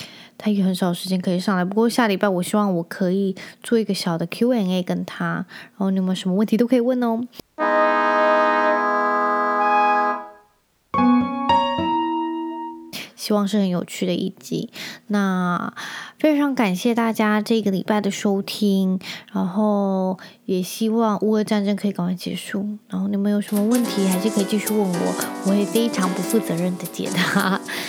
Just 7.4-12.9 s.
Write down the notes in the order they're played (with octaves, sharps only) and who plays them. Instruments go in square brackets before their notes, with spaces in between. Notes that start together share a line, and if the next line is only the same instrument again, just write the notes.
[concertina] G#3 B3 E4 [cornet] D#4
[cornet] G#5
[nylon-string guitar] B3 C5 [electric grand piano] G#5 C#6
[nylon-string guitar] C#4
[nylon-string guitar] C#5 [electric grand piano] A#5
[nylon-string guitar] E4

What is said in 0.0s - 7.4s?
他也很少时间可以上来，不过下礼拜我希望我可以做一个小的 Q&A 跟他，然后你们什么问题都可以问哦，